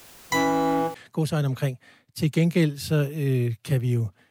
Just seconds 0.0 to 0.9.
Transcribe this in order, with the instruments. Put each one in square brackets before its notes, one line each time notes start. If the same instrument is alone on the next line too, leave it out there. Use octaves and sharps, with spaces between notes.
[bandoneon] E3 [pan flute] C#4 [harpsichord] B5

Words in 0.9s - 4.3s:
gåsøjne omkring. Til gengæld så øh, kan vi jo